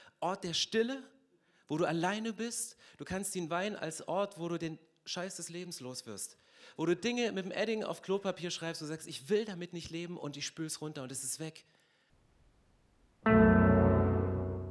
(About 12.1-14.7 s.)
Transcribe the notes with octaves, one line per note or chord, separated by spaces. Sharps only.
C2 F#2 B2 A3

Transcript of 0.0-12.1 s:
Ort der Stille, wo du alleine bist. Du kannst ihn weinen als Ort, wo du den Scheiß des Lebens los wirst. Wo du Dinge mit dem Edding auf Klopapier schreibst und sagst, ich will damit nicht leben und ich spül's runter und es ist weg.